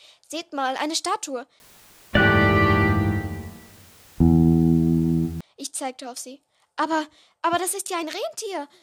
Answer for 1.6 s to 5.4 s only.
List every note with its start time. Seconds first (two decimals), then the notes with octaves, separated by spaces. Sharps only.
2.15 F#1 D#2 G#2 E3 A3 G4 D5 F#6
4.20 E2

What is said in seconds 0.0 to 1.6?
Seht mal, eine Statue.